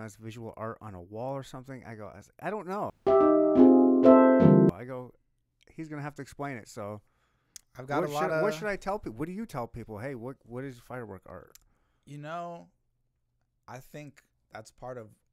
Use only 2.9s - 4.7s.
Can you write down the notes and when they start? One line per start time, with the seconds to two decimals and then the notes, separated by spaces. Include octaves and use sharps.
3.07 G4 E5
3.21 D#4
3.55 C4 F4 G#4
4.03 C4 A4 C5 E5
4.40 D3 E3 F3 G3 A#3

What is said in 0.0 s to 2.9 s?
as visual art on a wall or something. I go, I, don't know.